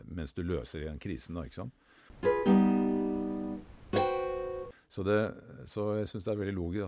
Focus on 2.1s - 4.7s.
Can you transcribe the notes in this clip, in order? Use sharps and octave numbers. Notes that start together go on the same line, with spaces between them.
F4 G#4 B4
G3 B3 D#4 G4
F#4 B4 C5 D#5 G5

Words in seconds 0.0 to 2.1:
mens du løser igjen krisen. da, ikke sant?